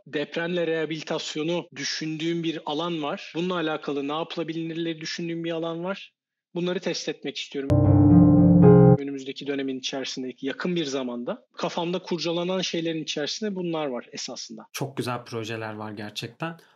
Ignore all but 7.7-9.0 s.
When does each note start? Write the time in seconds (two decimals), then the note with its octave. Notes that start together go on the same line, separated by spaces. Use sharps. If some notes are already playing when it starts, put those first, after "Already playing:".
Already playing: C2 G2 C3 D#3 D4 F4
7.84 G1
8.10 F3
8.36 G1
8.62 C3 F4 G#4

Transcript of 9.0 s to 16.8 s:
önümüzdeki dönemin içerisindeki yakın bir zamanda. Kafamda kurcalanan şeylerin içerisinde bunlar var esasında. Çok güzel projeler var gerçekten.